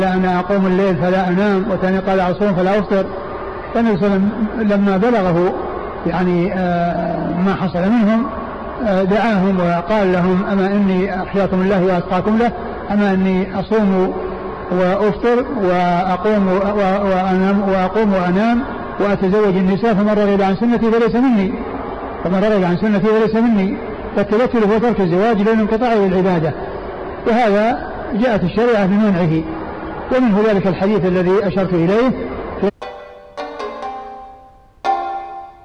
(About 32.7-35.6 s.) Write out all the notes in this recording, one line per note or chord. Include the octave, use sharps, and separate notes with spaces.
G3 B4
D4 A#4 D5
A#3 G#4 C5
C4
F4 F5 G5